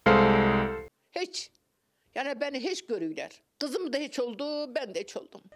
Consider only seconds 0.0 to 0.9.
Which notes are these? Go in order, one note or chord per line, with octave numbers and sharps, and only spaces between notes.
C2 G#3 A4 C5 F5 C7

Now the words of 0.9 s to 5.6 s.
Hiç. Yani beni hiç görüyorlar. Kızım da hiç oldu, ben de hiç oldum.